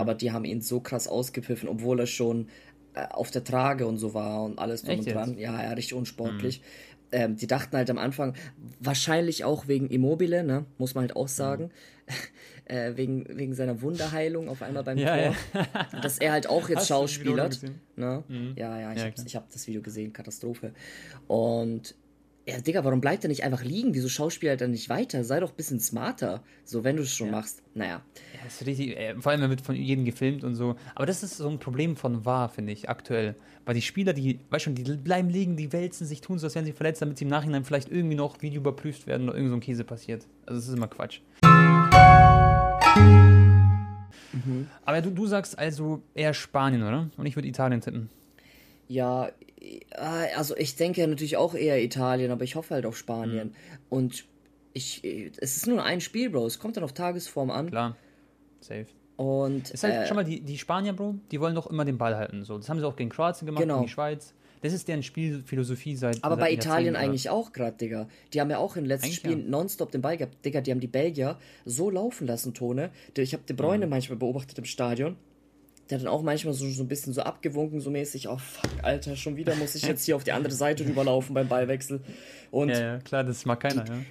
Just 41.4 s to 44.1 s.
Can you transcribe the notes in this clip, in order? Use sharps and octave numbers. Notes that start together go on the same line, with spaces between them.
C#3 E3 C#4 F4 E6
A1 D2 F#4 C#5 C#6
E4 G#5 A#5
G2 G#3 G#4